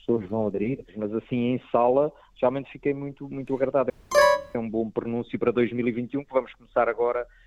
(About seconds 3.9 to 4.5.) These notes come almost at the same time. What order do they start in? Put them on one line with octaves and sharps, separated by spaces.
C6 D5 C#5 B5